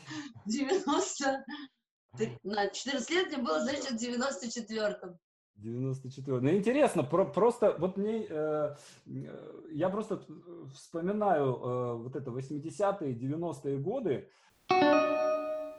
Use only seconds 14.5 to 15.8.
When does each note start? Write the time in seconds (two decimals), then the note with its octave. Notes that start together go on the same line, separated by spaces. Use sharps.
14.71 F#4
14.82 D4
14.93 D#5